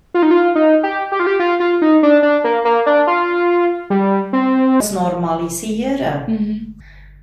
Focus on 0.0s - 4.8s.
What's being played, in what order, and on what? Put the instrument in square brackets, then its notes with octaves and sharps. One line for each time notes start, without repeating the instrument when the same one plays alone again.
[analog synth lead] F4
D#4
F4
D#4
G4
G4
F4
G4
F4
F4
D#4
D4
D4
A#3
A#3
D4
F4
G3
C4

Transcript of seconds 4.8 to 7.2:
so zu normalisieren. Mhm.